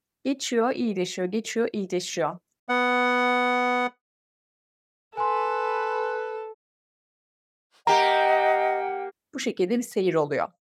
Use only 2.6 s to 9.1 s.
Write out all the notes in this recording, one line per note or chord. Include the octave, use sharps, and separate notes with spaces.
B3 F#5
A4 B4 G#5 C6
A#3 G4 D#5 F#5 G5 A#5